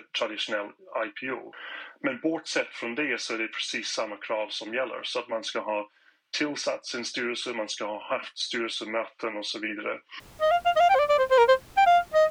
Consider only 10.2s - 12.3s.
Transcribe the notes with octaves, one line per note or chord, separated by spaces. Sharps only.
D#5
F5
F5
D#5
F5
G5
C5
D5
D5
C5
C5
A#4
C5
G5
F5
D#5